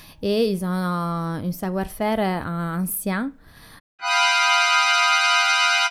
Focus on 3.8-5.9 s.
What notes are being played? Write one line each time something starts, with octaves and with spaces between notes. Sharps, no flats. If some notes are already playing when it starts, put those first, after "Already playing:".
F5 G5 B5 D#6 F#6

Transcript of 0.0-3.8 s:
et ils ont un savoir-faire ancien.